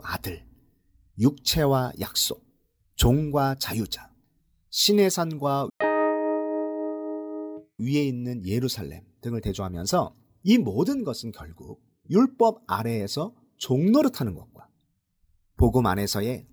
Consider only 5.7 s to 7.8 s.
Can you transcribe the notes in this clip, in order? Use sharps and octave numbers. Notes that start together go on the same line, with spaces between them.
D#4 G#4 D#5